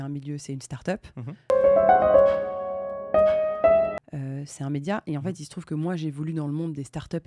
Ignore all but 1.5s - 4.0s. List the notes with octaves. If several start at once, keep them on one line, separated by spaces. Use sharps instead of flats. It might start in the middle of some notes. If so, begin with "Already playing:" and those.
Already playing: C5 C#5
C#5
E5
F#5
D#5
C#5
D#5
E5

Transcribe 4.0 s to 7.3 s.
euh, c'est un média. Et en fait, il se trouve que moi, j'ai voulu dans le monde des start-up